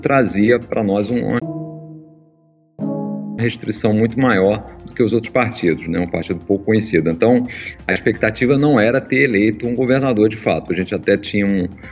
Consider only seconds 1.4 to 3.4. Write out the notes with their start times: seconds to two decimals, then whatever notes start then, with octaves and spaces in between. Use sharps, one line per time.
1.42 D#3 E4
2.79 D#3 G#3 C#4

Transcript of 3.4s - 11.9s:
restrição muito maior do que os outros partidos, né? um partido pouco conhecido. Então, a expectativa não era ter eleito um governador de fato. A gente até tinha um,